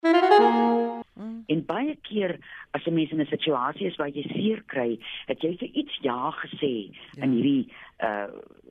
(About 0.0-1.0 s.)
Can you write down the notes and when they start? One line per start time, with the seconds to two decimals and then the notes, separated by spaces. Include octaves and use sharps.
0.04 E4
0.13 F4
0.22 F#4
0.30 G#4
0.39 A#3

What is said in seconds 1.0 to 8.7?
Mm. En baie keer as 'n mens in 'n situasie is waar jy seer kry, het jy vir iets ja gesê Ja. in hierdie uh